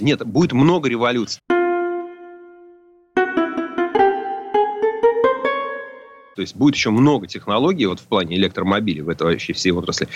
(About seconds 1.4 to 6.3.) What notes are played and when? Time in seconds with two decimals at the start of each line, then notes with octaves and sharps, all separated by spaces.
1.50 F4
3.17 F#4
3.37 E4
3.57 E4
3.78 F4
3.95 G#4
3.99 G4
4.54 G#4
4.82 A4
5.03 A#4
5.24 C5
5.45 C#5